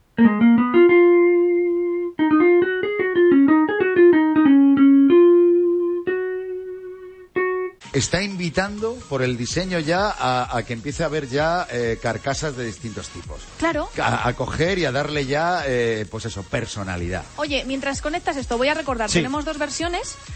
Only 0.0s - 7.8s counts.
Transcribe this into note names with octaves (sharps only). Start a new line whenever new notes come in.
A#3
G#3
A#3
B3
F4
F4
D#4
D#4
F4
F#4
G#4
F#4
F4
C#4
D#4
G#4
F#4
F4
D#4
D#4
C#4
C#4
F4
F#4
F#4